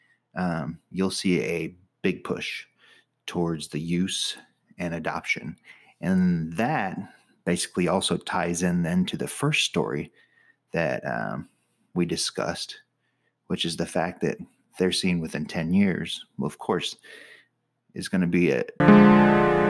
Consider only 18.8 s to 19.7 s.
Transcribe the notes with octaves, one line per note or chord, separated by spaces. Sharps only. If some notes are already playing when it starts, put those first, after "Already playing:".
Already playing: D3 F3
G#3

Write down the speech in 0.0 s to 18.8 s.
um, you'll see a big push towards the use and adoption. And that basically also ties in then to the first story that um, we discussed, which is the fact that they're seeing within 10 years, well, of course, is going to be a